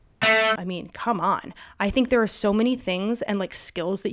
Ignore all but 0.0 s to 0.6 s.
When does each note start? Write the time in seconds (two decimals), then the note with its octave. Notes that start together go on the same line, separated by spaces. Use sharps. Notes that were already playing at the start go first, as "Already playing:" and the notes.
0.23 A3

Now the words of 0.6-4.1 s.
I mean, come on. I think there are so many things and like skills that